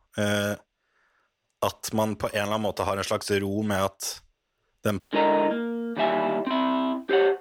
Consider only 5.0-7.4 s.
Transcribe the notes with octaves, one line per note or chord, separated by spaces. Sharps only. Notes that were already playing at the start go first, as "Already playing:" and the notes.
D3 G#3 E4 A#4 D#5 A#5
A#3
D#2 E3 G3 G#4 E5 G#5
C4 E4
G4 C5 C#5 F#5